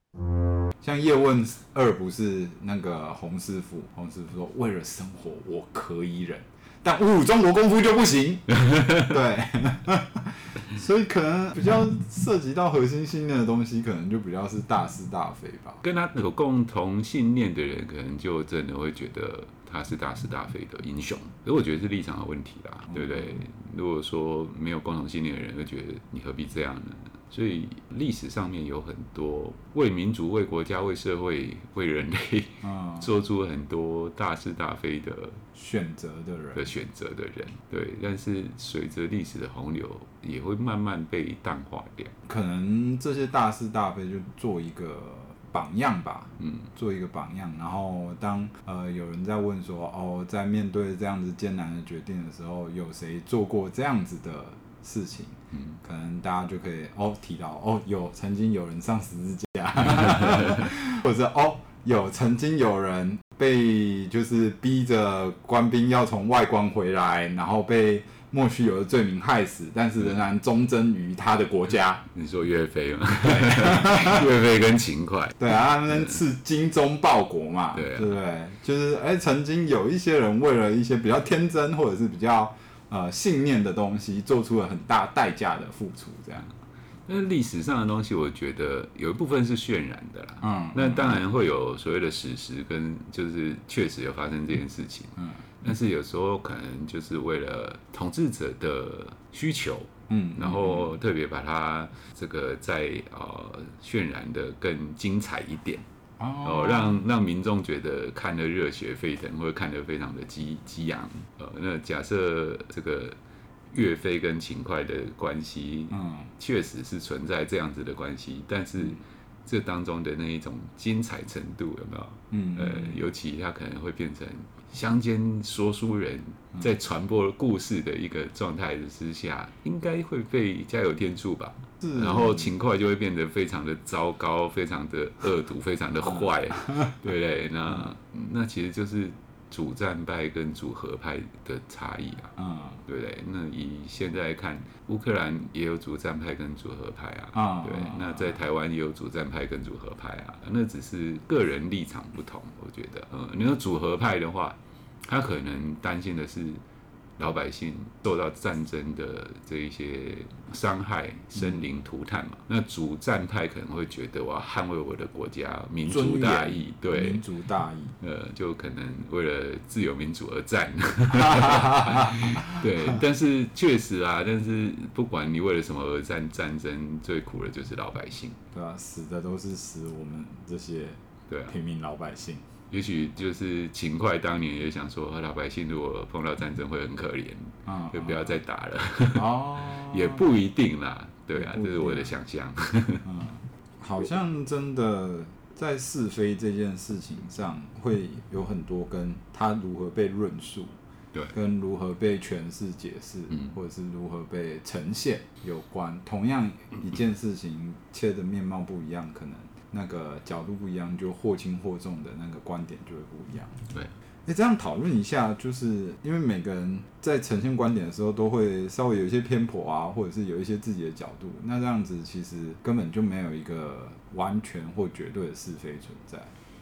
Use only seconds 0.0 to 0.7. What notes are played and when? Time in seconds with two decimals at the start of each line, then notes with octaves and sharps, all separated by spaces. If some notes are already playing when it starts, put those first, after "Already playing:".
0.15 F2